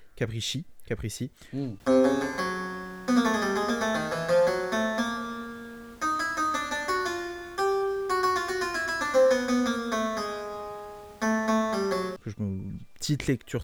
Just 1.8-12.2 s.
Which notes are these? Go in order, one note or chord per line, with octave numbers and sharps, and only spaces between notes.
C3
C#3
D3
F#3
B3
A#3
A3
G#3
G3
G#3
A#3
A3
D#3
E3
F3
F#3
A3
A#3
D#4
E4
D#4
D4
D4
F#4
F4
G4
F#4
F#4
F4
F#4
F4
E4
E4
D4
C4
B3
B3
A#3
A3
G#3
A3
A3
G3
F#3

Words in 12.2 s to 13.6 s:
Que je me... Petite lecture